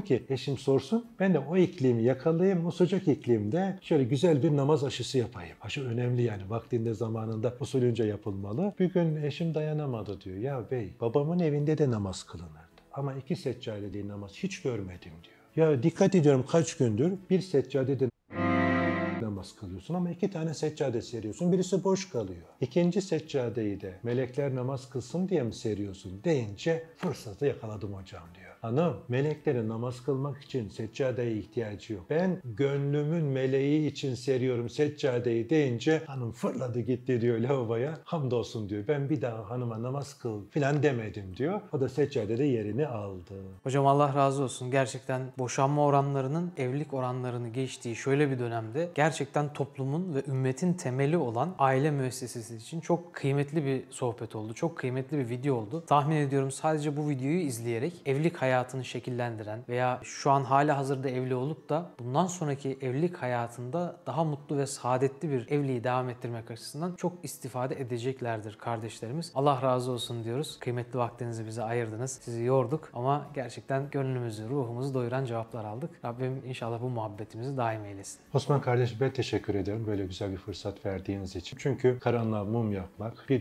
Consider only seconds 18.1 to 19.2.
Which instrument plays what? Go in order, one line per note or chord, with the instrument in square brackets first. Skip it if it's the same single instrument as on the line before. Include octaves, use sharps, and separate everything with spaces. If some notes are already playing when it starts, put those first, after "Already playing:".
[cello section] G2 F3 C4 E4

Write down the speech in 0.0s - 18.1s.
ki eşim sorsun. Ben de o iklimi yakalayayım. O sıcak iklimde şöyle güzel bir namaz aşısı yapayım. Aşı önemli yani. Vaktinde zamanında usulünce yapılmalı. Bir gün eşim dayanamadı diyor. Ya bey babamın evinde de namaz kılınırdı. Ama iki seccadeli namaz hiç görmedim diyor. Ya dikkat ediyorum kaç gündür bir seccadede